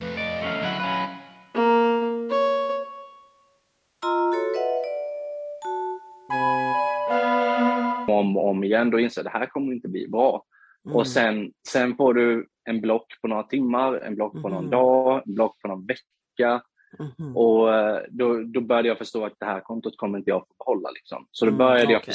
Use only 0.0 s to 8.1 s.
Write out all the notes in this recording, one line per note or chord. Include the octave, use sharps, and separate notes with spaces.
F2 A3 B4
D5 D#5
A3 C#4 F5
D3 F#3 E4 F#5
C#4 B4 F5
A#3
C#5
F4 D#5 A#5 C6 E6
F#4 A4 C#5
B4 D#5 E5 F#5
D5
F#4 A5
C3 G#5 B5
D5
B3 F5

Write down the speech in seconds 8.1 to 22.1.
och om och om igen, då inser du att det här kommer inte bli bra. Mm. Och sen, sen får du en block på några timmar, en block på någon mm. dag, en block på någon vecka. Mm. Och eh, då, då började jag förstå att det här kontot kommer inte jag få behålla. Liksom. Så då mm, började mm, okay. jag